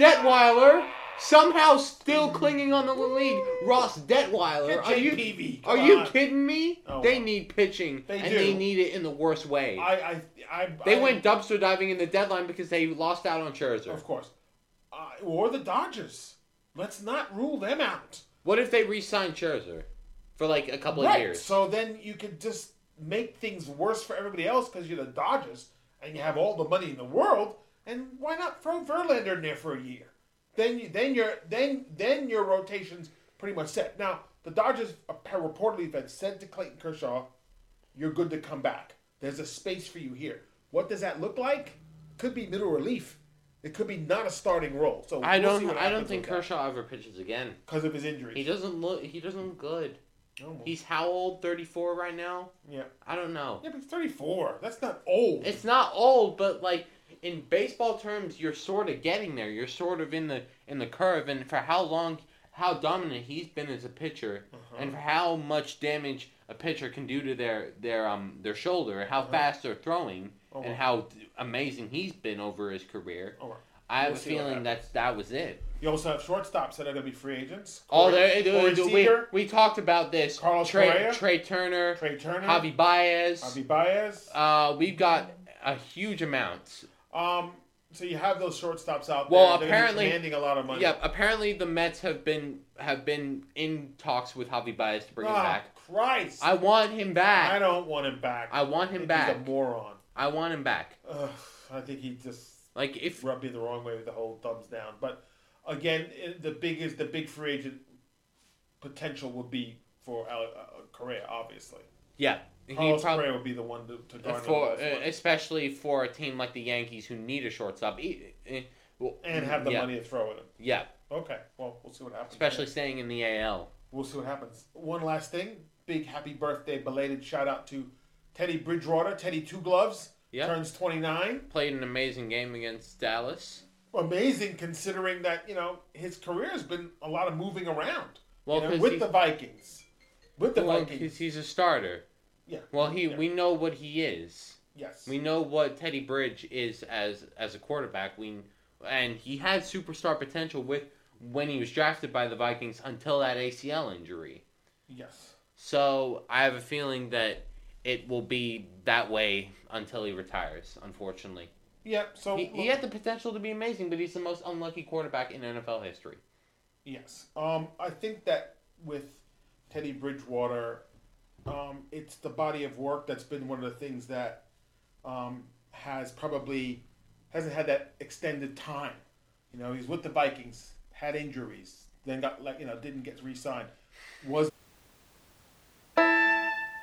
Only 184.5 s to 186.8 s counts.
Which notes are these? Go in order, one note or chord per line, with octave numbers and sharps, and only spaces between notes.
E4 A5